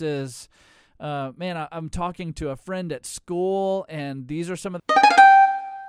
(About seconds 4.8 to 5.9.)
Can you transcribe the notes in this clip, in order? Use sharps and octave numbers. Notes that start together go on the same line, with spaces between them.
D#5
G5
G#5
F5
G5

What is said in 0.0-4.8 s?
is. Uh, man, I, I'm talking to a friend at school, and these are some of